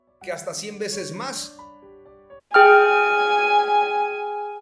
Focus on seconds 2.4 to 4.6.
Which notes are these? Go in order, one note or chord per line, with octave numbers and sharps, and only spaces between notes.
G#4 G5 G#5 F6